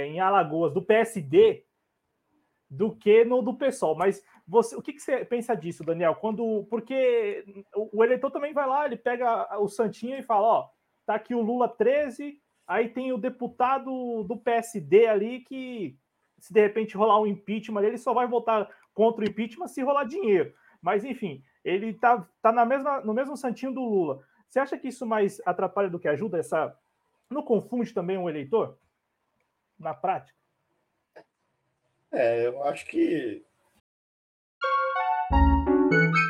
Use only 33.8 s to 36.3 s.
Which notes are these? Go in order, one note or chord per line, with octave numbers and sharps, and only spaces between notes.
C5 C#6 F6
F#5 A5
A1 D2 C#4 A#5
C#4 D4 F#4
E3 A4 F#6 C#7
D#6 E6 G6 C#7 D#7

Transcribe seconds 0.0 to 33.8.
em Alagoas, do PSD, do que no do PSOL. Mas você, o que, que, você pensa disso, Daniel? Quando, porque o, eleitor também vai lá, ele pega o Santinho e fala, ó, tá aqui o Lula 13, aí tem o deputado do PSD ali que se de repente rolar um impeachment, ele só vai votar contra o impeachment se rolar dinheiro. Mas enfim, ele tá, tá na mesma, no mesmo santinho do Lula. Você acha que isso mais atrapalha do que ajuda? Essa não confunde também o eleitor na prática? É, eu acho que